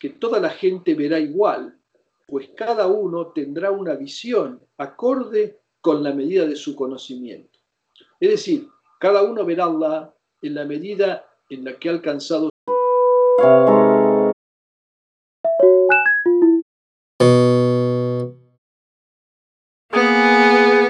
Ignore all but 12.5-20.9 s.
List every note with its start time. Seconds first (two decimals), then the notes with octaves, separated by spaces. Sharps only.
12.68 B4
13.38 C3 C#5 F5
13.67 G#3 D#4 A4
15.45 E5
15.60 F#4 C#5
15.89 G#5 F#6 E7
16.06 G#6
16.26 F4
16.42 E4
17.20 B2
19.93 A#3 B3 G#4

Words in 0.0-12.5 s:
que toda la gente verá igual, pues cada uno tendrá una visión acorde con la medida de su conocimiento. Es decir, cada uno verá Allah en la medida en la que ha alcanzado